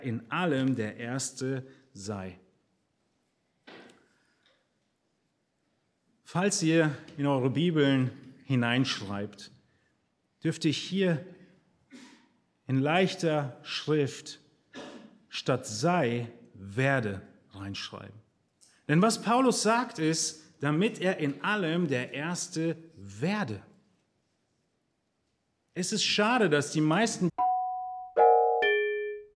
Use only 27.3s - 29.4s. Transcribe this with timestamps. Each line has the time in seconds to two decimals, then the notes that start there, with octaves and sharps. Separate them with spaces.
27.38 F#5 B5
28.16 A#4 C5 D5 D#5 F#5 G#5
28.62 G#4 A6 D7 G7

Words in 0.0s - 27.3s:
in allem der Erste sei. Falls ihr in eure Bibeln hineinschreibt, dürfte ich hier in leichter Schrift statt sei, werde reinschreiben. Denn was Paulus sagt ist, damit er in allem der Erste werde. Es ist schade, dass die meisten